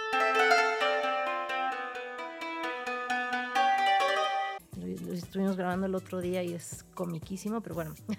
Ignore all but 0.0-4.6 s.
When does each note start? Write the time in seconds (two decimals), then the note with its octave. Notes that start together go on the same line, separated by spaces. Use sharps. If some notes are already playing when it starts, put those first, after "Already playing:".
Already playing: A4
0.13 C4
0.20 E5
0.35 A4 F#5
0.51 F5
0.58 A4
0.80 C4 D5
1.03 C4
1.26 F4
1.49 C4
1.72 B3
1.95 B3
2.18 E4
2.41 E4
2.63 B3
2.87 B3
3.10 B3
3.33 B3
3.55 G4 C#5
3.78 G4
3.86 D5
4.00 G4 C#5
4.08 D5
4.16 D#5
4.24 G4